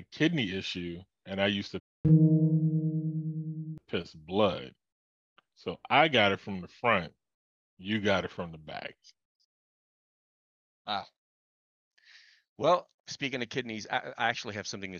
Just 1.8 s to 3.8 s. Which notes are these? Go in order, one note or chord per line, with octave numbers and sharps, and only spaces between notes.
D#3 E3